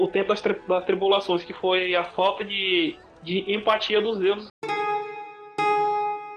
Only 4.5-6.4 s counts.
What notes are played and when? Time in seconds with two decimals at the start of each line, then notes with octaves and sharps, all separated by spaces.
4.63 A4
4.68 G#4
5.58 G#4